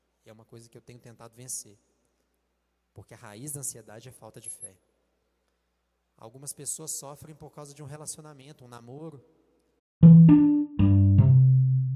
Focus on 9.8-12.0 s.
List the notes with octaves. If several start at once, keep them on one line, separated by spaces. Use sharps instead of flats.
E3
D4
G2
C3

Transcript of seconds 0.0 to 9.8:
E é uma coisa que eu tenho tentado vencer. Porque a raiz da ansiedade é falta de fé. Algumas pessoas sofrem por causa de um relacionamento, um namoro,